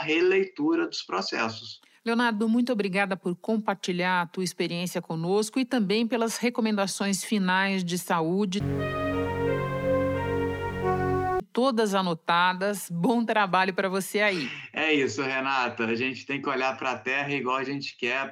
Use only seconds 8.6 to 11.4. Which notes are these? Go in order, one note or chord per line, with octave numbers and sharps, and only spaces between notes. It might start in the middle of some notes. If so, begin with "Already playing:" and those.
Already playing: F#2 C#3
D#5
A#4
C5
F#2 C#3
A#4
A#4
F#4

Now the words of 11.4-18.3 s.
todas anotadas. Bom trabalho para você aí. É isso, Renata. A gente tem que olhar para a terra igual a gente quer